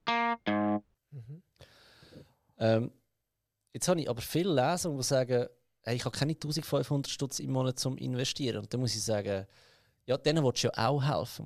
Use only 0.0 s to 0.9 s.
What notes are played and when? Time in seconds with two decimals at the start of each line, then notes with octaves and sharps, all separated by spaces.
0.08 A#3
0.47 G#2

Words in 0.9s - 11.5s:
Mhm. Ähm, jetzt habe ich aber viele Leser, die sagen, hey, ich habe keine 1500 Stutz im Monat zum Investieren. Und dann muss ich sagen, ja, denen willst du ja auch helfen.